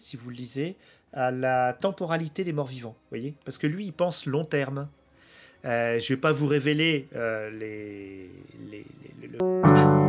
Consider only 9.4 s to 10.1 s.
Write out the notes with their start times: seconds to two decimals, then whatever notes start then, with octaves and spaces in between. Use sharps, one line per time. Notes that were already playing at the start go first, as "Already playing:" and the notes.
Already playing: F#3
9.63 G2 D3 F#3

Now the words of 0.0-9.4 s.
si vous le lisez, à la temporalité des morts vivants, voyez Parce que lui, il pense long terme, euh, je ne vais pas vous révéler euh, le